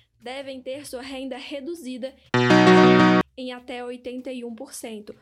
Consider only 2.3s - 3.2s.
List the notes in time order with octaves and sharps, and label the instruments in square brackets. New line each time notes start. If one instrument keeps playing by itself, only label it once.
[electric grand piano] B2
F#3 D#4
F#3 F#4
D#4
B2
F#3 D#4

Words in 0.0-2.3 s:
devem ter sua renda reduzida